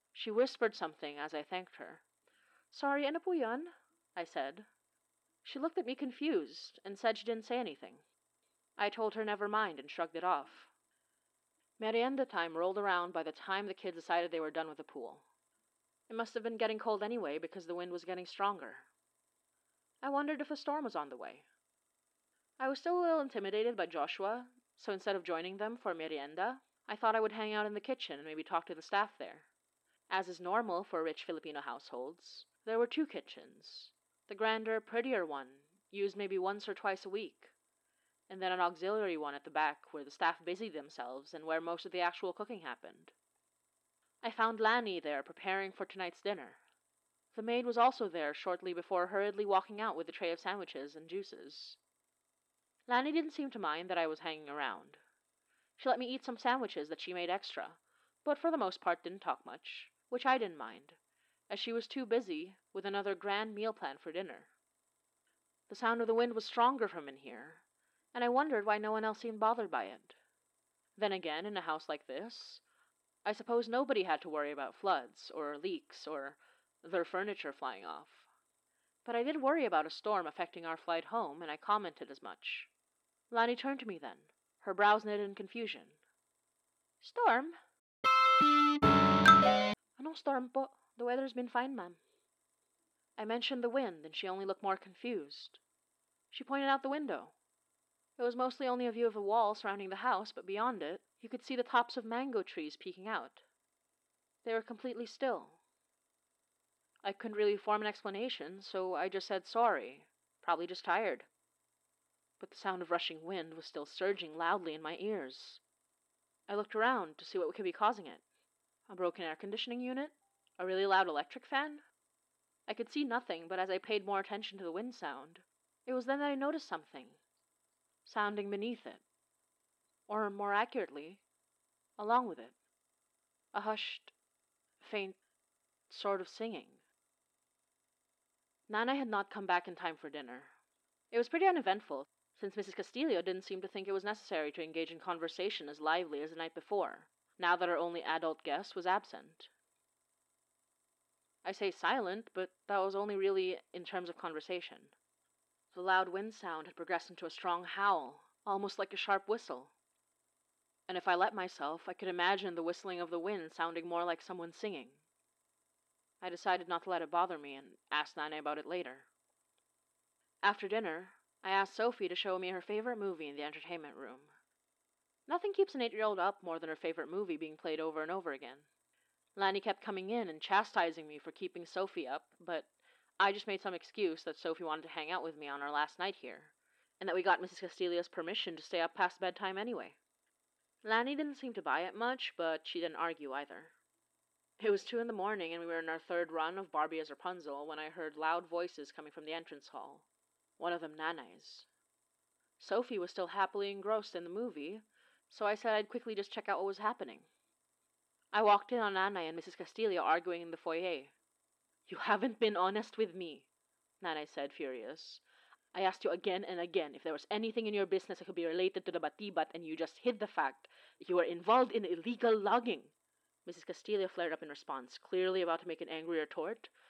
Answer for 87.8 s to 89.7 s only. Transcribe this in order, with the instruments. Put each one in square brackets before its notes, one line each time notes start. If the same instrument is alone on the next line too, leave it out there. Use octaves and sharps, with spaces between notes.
[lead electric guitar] C5 C6 [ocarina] E6
[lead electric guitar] D4
[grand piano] F#2 D3 [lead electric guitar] G3 C#4 [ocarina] E6
[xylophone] E6 G6
[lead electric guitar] G#3 D#5 [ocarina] C5 [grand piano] D5 F#5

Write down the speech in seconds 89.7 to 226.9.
Anong storm po? The weather's been fine, ma'am. I mentioned the wind, and she only looked more confused. She pointed out the window. It was mostly only a view of the wall surrounding the house, but beyond it, you could see the tops of mango trees peeking out. They were completely still. I couldn't really form an explanation, so I just said sorry, probably just tired. But the sound of rushing wind was still surging loudly in my ears. I looked around to see what could be causing it. A broken air conditioning unit? A really loud electric fan? I could see nothing, but as I paid more attention to the wind sound, it was then that I noticed something sounding beneath it, or more accurately, along with it, a hushed, faint sort of singing. Nana had not come back in time for dinner. It was pretty uneventful, since Mrs. Castillo didn't seem to think it was necessary to engage in conversation as lively as the night before, now that our only adult guest was absent. I say silent, but that was only really in terms of conversation. The loud wind sound had progressed into a strong howl, almost like a sharp whistle. And if I let myself, I could imagine the whistling of the wind sounding more like someone singing. I decided not to let it bother me and asked Nana about it later. After dinner, I asked Sophie to show me her favorite movie in the entertainment room. Nothing keeps an eight year old up more than her favorite movie being played over and over again. Lani kept coming in and chastising me for keeping Sophie up, but I just made some excuse that Sophie wanted to hang out with me on our last night here, and that we got Mrs. Castillo's permission to stay up past bedtime anyway. Lani didn't seem to buy it much, but she didn't argue either. It was two in the morning, and we were in our third run of Barbie as Rapunzel when I heard loud voices coming from the entrance hall. One of them Nana's. Sophie was still happily engrossed in the movie, so I said I'd quickly just check out what was happening. I walked in on Nana and Mrs. Castillo arguing in the foyer. You haven't been honest with me, Nanay said, furious. I asked you again and again if there was anything in your business that could be related to the Batibat, and you just hid the fact that you were involved in illegal logging. Mrs. Castillo flared up in response, clearly about to make an angry retort,